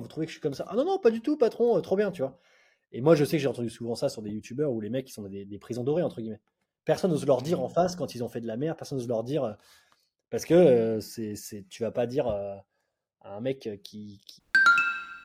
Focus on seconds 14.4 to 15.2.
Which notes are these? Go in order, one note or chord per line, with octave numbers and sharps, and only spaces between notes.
G6
F6
E7